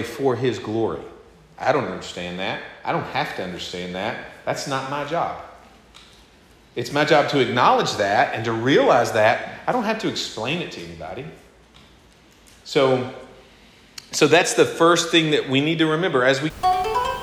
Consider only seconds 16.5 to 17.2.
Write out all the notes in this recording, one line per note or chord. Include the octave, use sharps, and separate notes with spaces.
F#4
G4
A4
B4
C5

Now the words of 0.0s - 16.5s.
for his glory. I don't understand that. I don't have to understand that. That's not my job. It's my job to acknowledge that and to realize that. I don't have to explain it to anybody. So, so that's the first thing that we need to remember as we